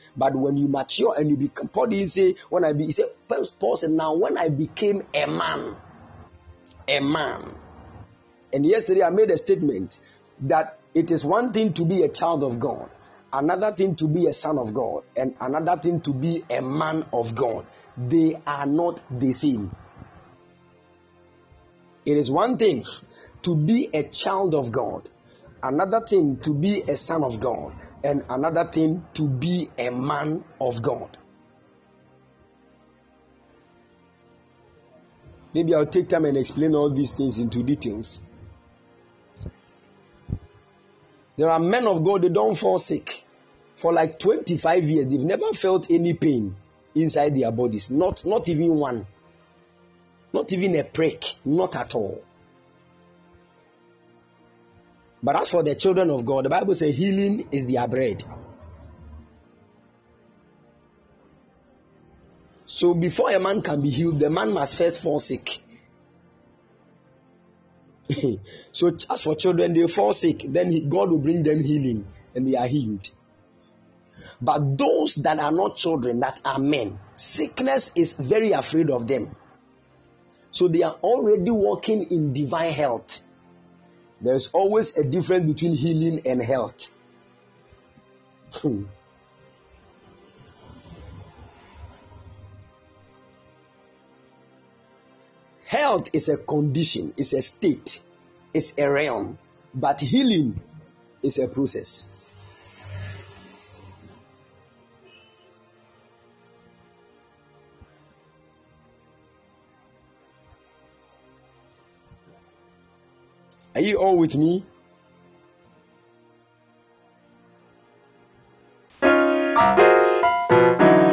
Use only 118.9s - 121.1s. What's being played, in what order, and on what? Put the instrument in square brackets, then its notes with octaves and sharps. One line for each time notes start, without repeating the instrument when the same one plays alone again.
[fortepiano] C#4 D#4 F4 C#5
C2 E5 A#5 D6
F4 F#4 G#4 A#4 C5 D#5
F5 B5
B2 F3 B3
D3 E3 F#3 D#4 E4